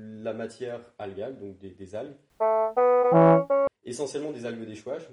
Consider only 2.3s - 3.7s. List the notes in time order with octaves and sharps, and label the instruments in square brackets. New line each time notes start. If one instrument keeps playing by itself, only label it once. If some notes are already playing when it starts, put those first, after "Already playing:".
[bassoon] A3
B3
B3
[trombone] E3 [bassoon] C#4
[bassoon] C#4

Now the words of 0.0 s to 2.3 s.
la matière algale, donc des, algues,